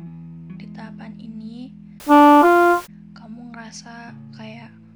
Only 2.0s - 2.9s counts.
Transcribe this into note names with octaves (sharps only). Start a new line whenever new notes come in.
D4
F4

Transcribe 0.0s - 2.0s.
di tahapan ini